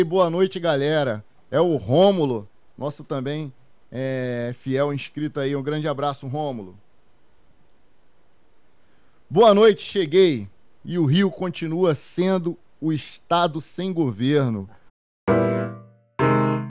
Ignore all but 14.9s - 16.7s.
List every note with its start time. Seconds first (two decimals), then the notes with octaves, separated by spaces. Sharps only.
15.28 A#2 G3 B3 E4
16.19 C3 D#3 G#3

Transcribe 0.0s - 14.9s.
Boa noite, galera. É o Rômulo, nosso também é, fiel inscrito aí. Um grande abraço, Rômulo. Boa noite, cheguei. E o Rio continua sendo o estado sem governo.